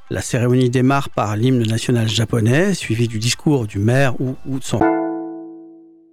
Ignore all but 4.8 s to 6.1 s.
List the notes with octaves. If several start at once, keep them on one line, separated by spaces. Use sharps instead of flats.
E4 A4 F5 F#5 A5